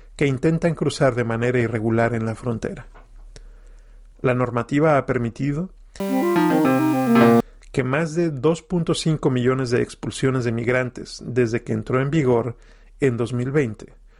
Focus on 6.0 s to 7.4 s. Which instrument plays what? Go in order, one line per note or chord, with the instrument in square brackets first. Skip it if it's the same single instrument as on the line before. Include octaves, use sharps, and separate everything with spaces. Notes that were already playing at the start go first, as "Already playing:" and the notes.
Already playing: [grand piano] G3
[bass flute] C4
F4
[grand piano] F3 [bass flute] D#4
[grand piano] D#3 [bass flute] C4
[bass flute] D#4
[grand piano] C3 [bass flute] C4
[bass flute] D#4
C4
A#3
[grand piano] C3
A#2